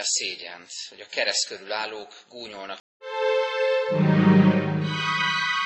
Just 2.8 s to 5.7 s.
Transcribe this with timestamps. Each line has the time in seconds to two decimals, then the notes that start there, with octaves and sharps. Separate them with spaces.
3.00 A4 C5 A5
3.88 G#2 D#3 F#3 G3 D#4
4.78 B5 C#6 D#6 F#6 G6 B6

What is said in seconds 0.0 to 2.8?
a szégyent, hogy a kereszt körül állók gúnyolnak,